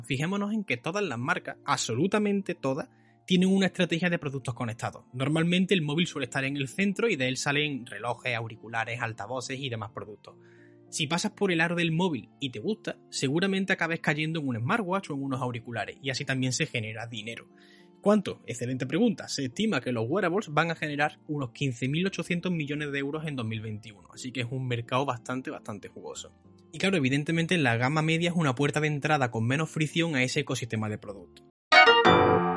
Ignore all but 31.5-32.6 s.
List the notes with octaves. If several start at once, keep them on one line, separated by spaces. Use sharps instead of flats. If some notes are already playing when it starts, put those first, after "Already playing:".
D#4 F4 F#5
A#4 D6 F6 A#6
G1 F2 B2 A3 F#5 D6